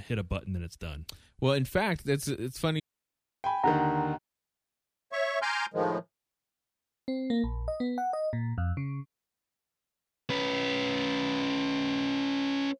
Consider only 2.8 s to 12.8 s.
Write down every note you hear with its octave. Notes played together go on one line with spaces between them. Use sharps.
G5 G#5 B5
D#2 D3 D#3 F#5 A#5
C#5 E5 C#6
G#5 A#5 C6 D6 F6 G6
A2 D#3 F3 G#3
C4
A#3
A#1
D#5
B3
F#5
D#5
A#2
F2
C#3
C#4 B4